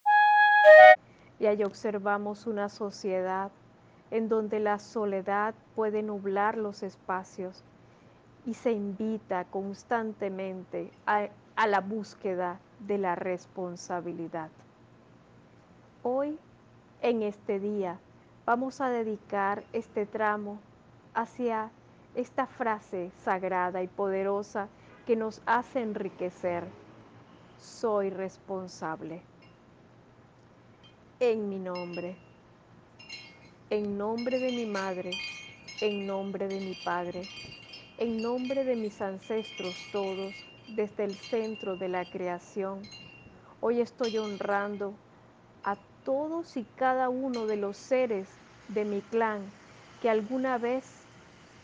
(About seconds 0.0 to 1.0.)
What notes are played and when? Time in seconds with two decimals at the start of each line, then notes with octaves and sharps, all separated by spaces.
0.06 G#5
0.65 D#5
0.77 F#5